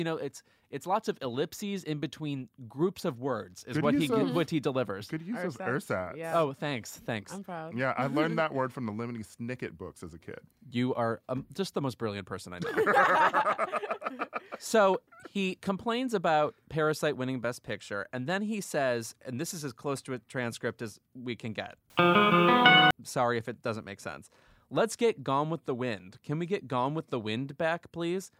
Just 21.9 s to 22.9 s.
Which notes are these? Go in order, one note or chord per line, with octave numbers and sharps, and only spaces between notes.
F3
G#3
F3
B3
D#3 F#5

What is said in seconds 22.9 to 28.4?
Sorry if it doesn't make sense. Let's get Gone with the Wind. Can we get Gone with the Wind back, please?